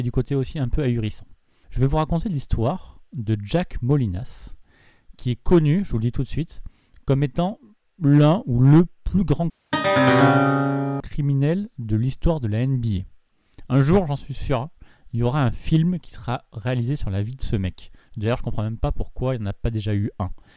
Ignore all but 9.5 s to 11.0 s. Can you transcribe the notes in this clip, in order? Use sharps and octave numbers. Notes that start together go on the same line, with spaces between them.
D#4
G3
C3
B2
C#3